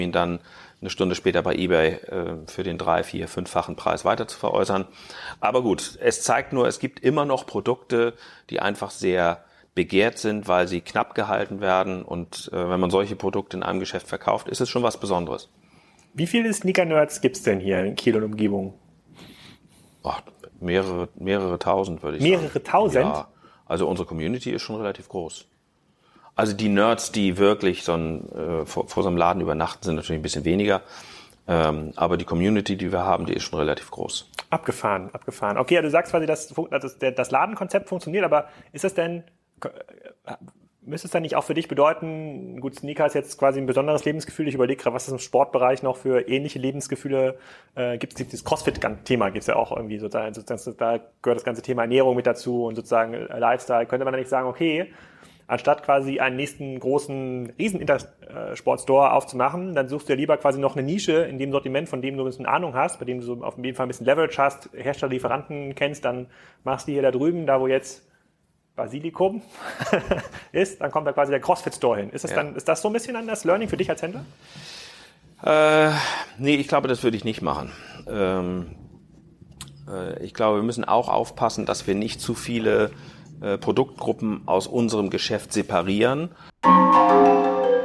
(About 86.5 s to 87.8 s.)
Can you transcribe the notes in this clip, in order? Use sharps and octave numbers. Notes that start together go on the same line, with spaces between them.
F#3 C4 D#4 C5 A5 A#5
C5 F5 F#5 G#5 A#5 B5
C#4 G#4 C5 F5 D6
G5
C5
B4